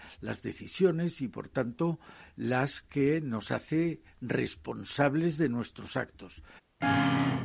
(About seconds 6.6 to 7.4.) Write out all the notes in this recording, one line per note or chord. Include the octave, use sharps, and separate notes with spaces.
E2 G#2 C3 C#4 F5 G#5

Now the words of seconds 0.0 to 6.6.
las decisiones y, por tanto, las que nos hace responsables de nuestros actos.